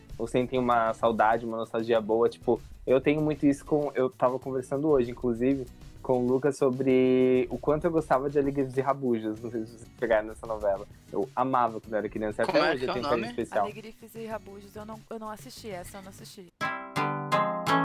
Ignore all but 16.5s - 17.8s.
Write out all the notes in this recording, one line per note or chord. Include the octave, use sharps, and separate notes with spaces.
G3 C4 E4
D3 G3 B3
F3 G#3 C4
E3 A3 C#4